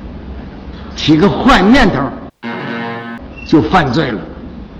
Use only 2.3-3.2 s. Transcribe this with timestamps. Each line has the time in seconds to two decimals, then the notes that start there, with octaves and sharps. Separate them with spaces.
2.44 A#2
2.52 F#2
2.59 C#3
2.67 A#2